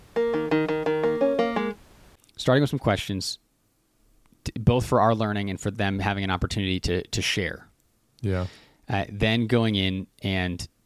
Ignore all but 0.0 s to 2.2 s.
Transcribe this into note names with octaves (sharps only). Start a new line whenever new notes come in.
A#3
D#3
D#3
D#3
D#3
A#3
C#4
A#3
G#3